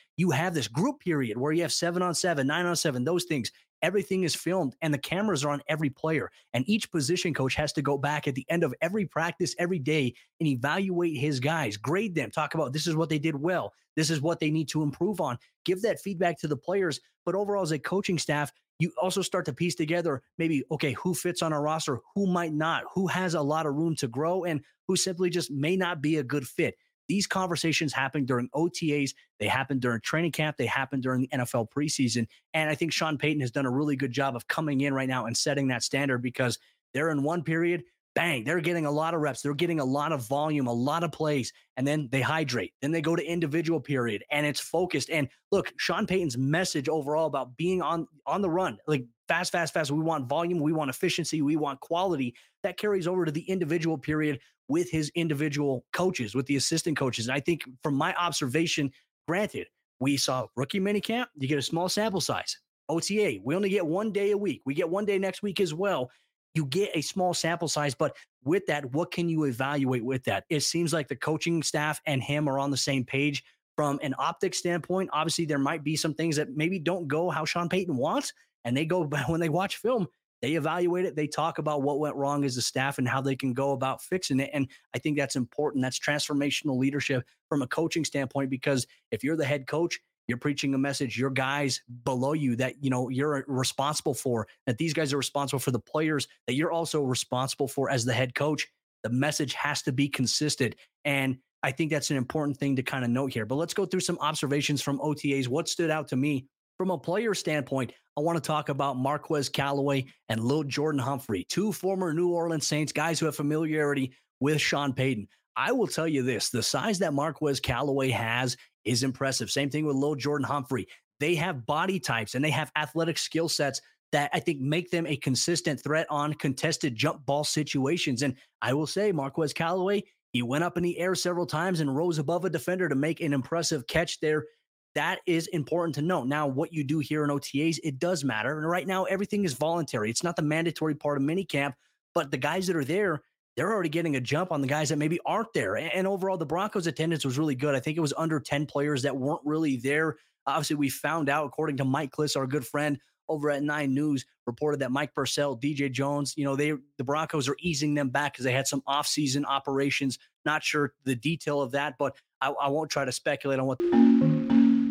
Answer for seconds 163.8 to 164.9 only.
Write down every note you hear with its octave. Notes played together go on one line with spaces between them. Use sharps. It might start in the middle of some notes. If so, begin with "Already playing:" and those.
Already playing: F4
A#3 C#4
D#3
A#3 C#4